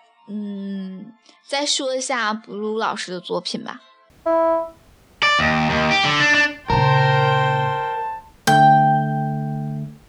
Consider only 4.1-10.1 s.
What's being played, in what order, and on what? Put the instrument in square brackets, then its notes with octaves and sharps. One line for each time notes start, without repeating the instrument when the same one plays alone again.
[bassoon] E4
[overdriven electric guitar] D5
D#2
D#2
G4
D3
D4
D4
[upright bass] A#2 C#3 [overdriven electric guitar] A#4 [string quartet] C5 G5 C6 [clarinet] A5
[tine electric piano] D3 A3 [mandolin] G5